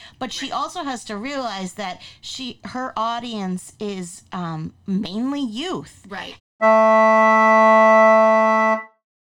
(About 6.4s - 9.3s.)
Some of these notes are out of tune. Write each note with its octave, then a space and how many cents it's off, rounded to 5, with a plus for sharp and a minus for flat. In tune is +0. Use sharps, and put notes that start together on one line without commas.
A3 +0 E5 +0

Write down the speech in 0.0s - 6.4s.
but she also has to realize that she her audience is um, mainly youth, Right.